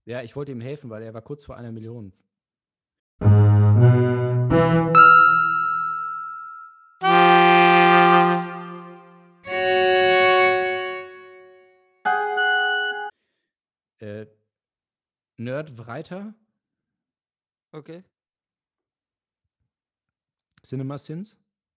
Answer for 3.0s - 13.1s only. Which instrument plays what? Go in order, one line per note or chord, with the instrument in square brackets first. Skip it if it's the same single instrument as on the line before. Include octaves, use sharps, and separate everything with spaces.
[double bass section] G#2
B2
E3
[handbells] E6 F6
[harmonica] F3 G4
[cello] F#4 C#5
[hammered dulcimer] G#4 F#5 G5
[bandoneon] F#6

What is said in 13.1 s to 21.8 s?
Äh, Nerd Vreiter, Okay, Cinema Sins,